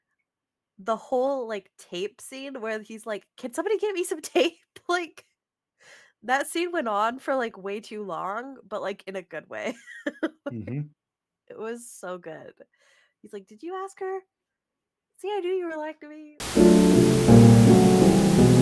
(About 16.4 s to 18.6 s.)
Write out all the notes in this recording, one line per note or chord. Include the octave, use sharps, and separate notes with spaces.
F#3 A3 D4 F4
C3 F3 A3
A#2 G3 C4
C#3 F#3 A3 C#4 F#4
E3 G3 C4
B2 G#3 B3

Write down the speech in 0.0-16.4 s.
the whole like tape scene where he's like, "Can somebody get me some tape?" Like that scene went on for like way too long, but like in a good way. Mhm. It was so good. He's like, "Did you ask her?" See, I knew you were like to me.